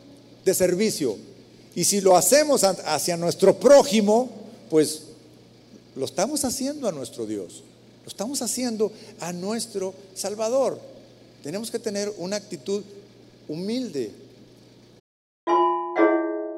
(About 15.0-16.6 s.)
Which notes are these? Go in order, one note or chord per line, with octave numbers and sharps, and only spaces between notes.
F4 E5 G#5 C6
E4 G#4 C#5 D#5 E5 F#5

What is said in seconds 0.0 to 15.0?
de servicio. Y si lo hacemos hacia nuestro prójimo, pues lo estamos haciendo a nuestro Dios estamos haciendo a nuestro Salvador. Tenemos que tener una actitud humilde.